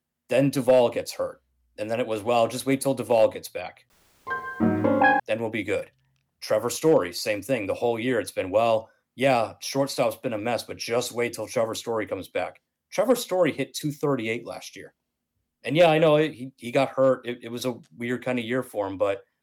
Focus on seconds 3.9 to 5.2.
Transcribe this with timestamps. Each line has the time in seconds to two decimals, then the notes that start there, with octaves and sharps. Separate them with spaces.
4.27 C6 G6
4.60 G#2 F#3
4.84 C#4 D4 C5
5.01 G5 G#5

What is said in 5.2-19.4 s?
Then we'll be good. Trevor Story, same thing. The whole year it's been, well, yeah, shortstop's been a mess, but just wait till Trevor Story comes back. Trevor Story hit 238 last year. And yeah, I know he, he got hurt. It, it was a weird kind of year for him, but